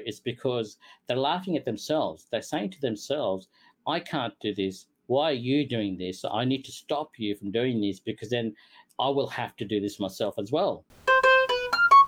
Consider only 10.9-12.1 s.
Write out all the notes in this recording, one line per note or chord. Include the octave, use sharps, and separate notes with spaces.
C5
C5
B4
F6
C#6